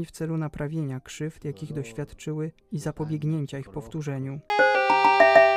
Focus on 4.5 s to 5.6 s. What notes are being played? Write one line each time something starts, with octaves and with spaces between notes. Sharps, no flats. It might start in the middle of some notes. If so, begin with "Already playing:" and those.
Already playing: G#4
C5
G4 C5
A#5
A#5
E5
E5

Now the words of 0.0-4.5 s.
w celu naprawienia krzywd, jakich doświadczyły i zapobiegnięcia ich powtórzeniu.